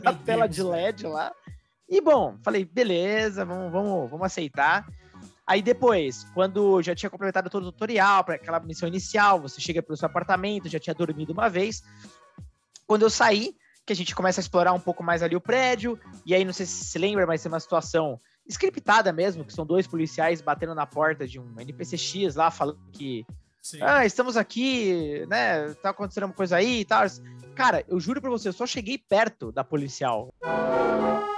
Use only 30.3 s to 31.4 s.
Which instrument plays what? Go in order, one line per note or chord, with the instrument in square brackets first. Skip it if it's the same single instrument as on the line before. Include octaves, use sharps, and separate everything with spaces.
[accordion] D2 C3 E3 B4
A#4
G#4